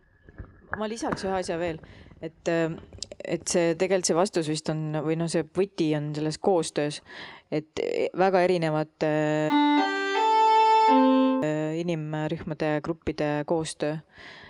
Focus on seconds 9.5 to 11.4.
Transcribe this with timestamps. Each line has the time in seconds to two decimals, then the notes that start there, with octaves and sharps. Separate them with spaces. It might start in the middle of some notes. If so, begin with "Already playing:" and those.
Already playing: D4
9.78 G4
10.15 A4
10.88 C4